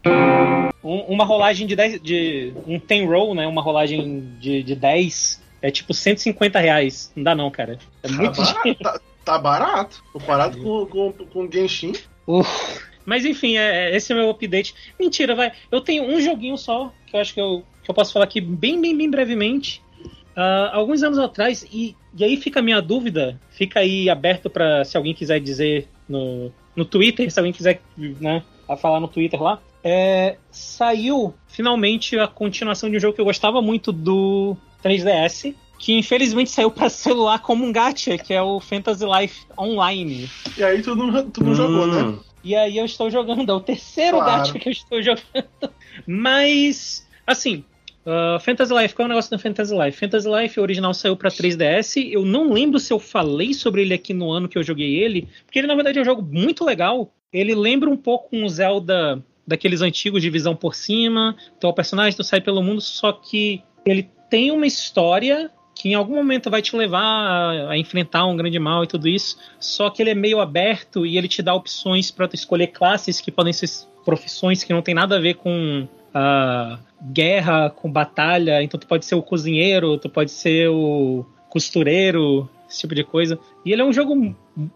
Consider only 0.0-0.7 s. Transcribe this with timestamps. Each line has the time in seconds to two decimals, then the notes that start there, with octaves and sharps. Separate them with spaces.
0.06 F3
0.10 C4
0.15 C#3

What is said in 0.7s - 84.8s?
Um- uma rolagem de 10. De, um 10 roll, né? Uma rolagem de, de 10 é tipo 150 reais. Não dá, não, cara. É muito tá, dinheiro. barato, tá, tá barato. Comparado com, com, com Genshin. Uf. Mas enfim, é, é- esse é o meu update. Mentira, vai. Eu tenho um joguinho só, que eu acho que eu, que eu posso falar aqui bem, bem, bem brevemente. Ah, alguns anos atrás, e, e aí fica a minha dúvida, fica aí aberto para se alguém quiser dizer no, no Twitter, se alguém quiser né, a falar no Twitter lá. É, saiu finalmente a continuação de um jogo que eu gostava muito do 3DS, que infelizmente saiu para celular como um gacha, que é o Fantasy Life Online. E aí tu não, tu não jogou, né? E aí eu estou jogando, é o terceiro Claro. gacha que eu estou jogando. Mas, assim, uh, Fantasy Life, qual é o negócio do Fantasy Life? Fantasy Life original saiu para 3DS. Eu não lembro se eu falei sobre ele aqui no ano que eu joguei ele, porque ele na verdade é um jogo muito legal. Ele lembra um pouco um Zelda daqueles antigos de visão por cima. Então o personagem tu sai pelo mundo, só que ele tem uma história que em algum momento vai te levar a, a enfrentar um grande mal e tudo isso. Só que ele é meio aberto e ele te dá opções para escolher classes que podem ser profissões que não tem nada a ver com a guerra, com batalha. Então tu pode ser o cozinheiro, tu pode ser o costureiro, esse tipo de coisa. E ele é um jogo